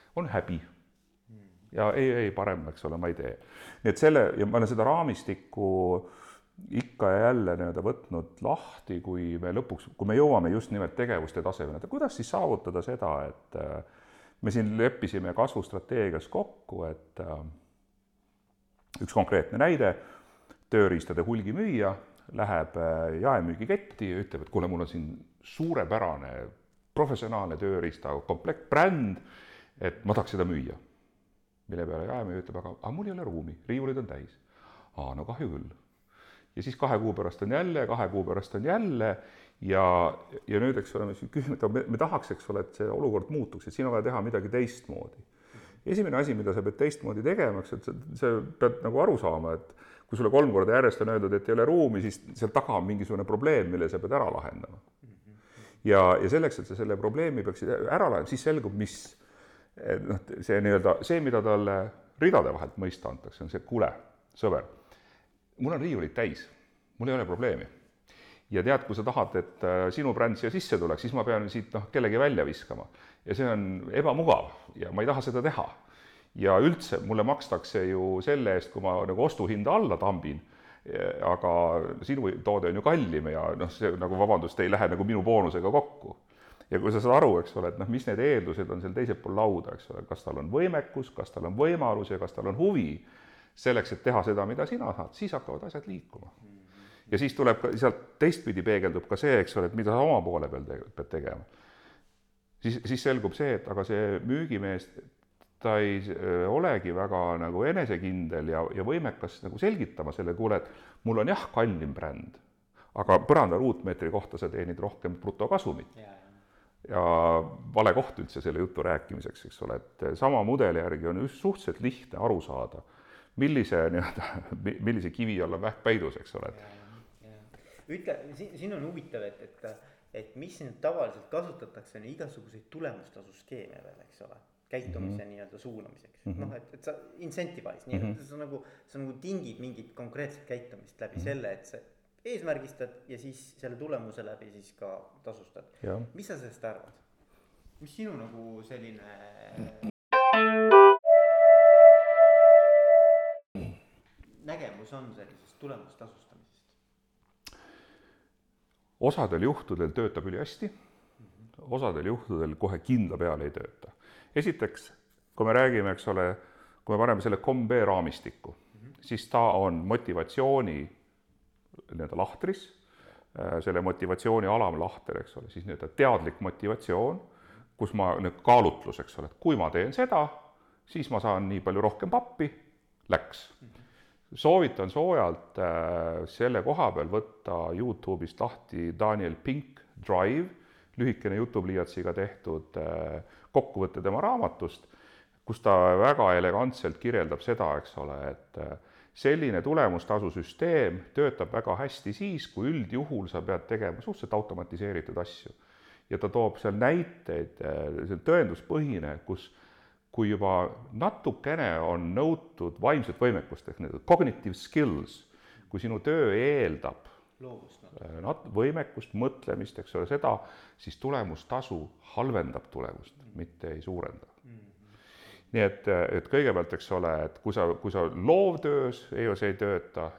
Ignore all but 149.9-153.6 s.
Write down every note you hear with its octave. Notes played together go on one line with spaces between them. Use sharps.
C5 G5
A3
G4 B4
D5 E5